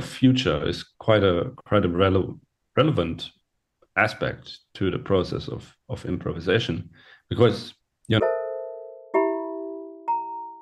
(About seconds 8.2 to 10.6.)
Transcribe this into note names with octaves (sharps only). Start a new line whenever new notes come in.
A4 A#4 C5 E5 A5
E4 G4 E5 G#5 B5
A#5